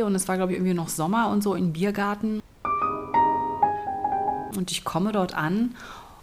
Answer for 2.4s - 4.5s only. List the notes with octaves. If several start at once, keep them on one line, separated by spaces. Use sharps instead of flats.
D6
D#6
A#5
G#5
G5
G#5
G5
G#5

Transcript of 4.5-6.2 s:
Und ich komme dort an.